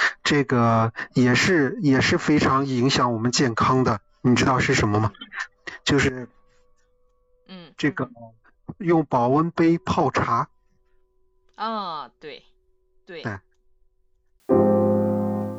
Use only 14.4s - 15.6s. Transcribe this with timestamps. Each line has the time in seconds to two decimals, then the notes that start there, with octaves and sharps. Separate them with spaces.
14.49 G#2 F3 C4 G4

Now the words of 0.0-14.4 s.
这个也是也是非常影响我们健康的，你知道是什么吗？就是，嗯，这个用保温杯泡茶。啊，对，对。对。